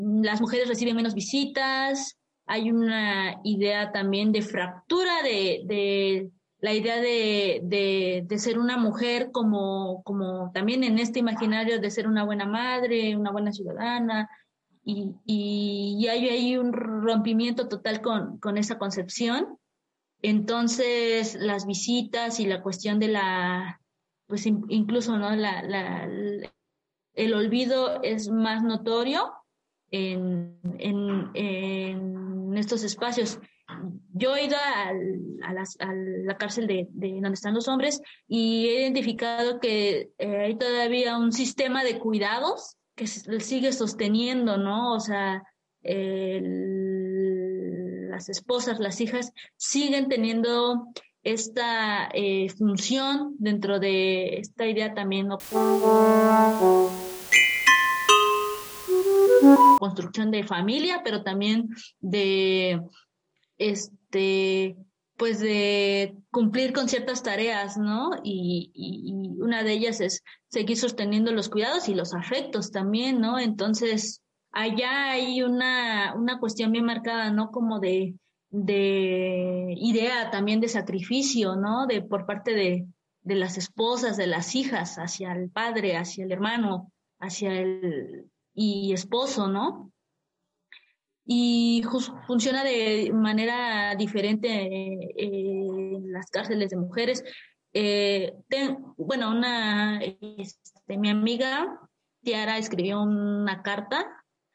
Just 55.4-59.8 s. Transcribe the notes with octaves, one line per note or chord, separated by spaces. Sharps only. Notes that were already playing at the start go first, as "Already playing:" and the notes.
A3 G4
G#3 A3 A4
F#3
B6 C7 D7 D#7 F#7
C6 A6 B6 D#7
G#4 C6 D#6 E7 G7
F#4
G4
B4
C#4
B5